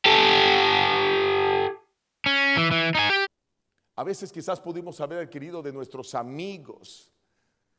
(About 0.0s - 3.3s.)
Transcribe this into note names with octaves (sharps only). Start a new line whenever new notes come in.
G4 A4
C#4
E3
E3
D#4 G#5
G4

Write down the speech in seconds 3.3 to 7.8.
A veces quizás pudimos haber adquirido de nuestros amigos